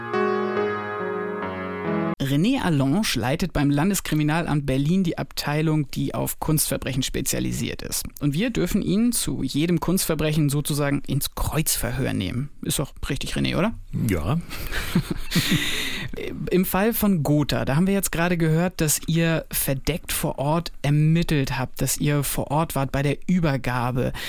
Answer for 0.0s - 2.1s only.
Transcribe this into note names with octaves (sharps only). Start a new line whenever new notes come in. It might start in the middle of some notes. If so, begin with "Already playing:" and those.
Already playing: A#2 G#4
G#3 F#4
G#2 G#4
F#3
F#2
E3 G#3